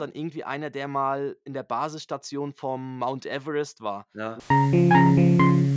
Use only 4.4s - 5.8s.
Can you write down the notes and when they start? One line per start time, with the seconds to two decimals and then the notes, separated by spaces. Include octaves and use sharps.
4.50 C#3 A#5
4.73 F3
4.91 G#5
4.95 C#3 A#5
5.17 F3
5.39 C#3 C6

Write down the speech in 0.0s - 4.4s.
dann irgendwie einer, der mal in der Basisstation vom Mount Everest war. Und Ja.